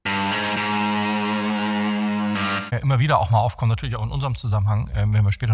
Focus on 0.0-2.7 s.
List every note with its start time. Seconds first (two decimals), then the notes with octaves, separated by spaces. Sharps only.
0.06 G2
0.31 G#2
0.57 G#2
2.35 G2